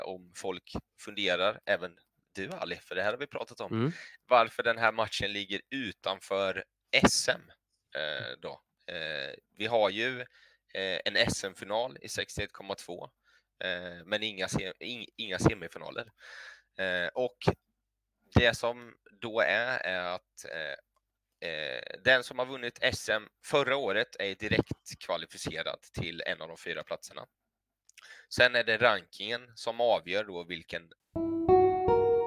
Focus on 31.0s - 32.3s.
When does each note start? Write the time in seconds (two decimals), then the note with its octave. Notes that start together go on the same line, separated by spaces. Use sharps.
31.16 E4
31.49 F#4
31.88 A#4